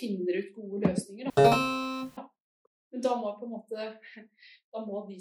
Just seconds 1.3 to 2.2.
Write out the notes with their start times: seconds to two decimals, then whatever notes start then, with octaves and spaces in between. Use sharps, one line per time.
1.37 C#3
1.45 A#3
1.52 C4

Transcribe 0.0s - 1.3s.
finner ut gode løsninger.